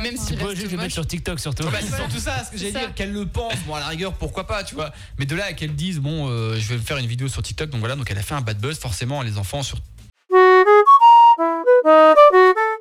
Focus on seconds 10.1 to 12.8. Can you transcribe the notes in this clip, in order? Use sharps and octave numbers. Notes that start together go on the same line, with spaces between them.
F#4
G#4
C#6
A#5
E4
B4
D#4
D5
F#4
A4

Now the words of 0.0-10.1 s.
Et même si- le moche. mettre sur TikTok surtout. Bah, c'est surtout ça, ce que j'allais dire, qu'elle le pense, bon à la rigueur pourquoi pas, tu vois. Mais de là à qu'elle dise bon, euh, je vais faire une vidéo sur TikTok, donc voilà, donc elle a fait un bad buzz. Forcément, les enfants sur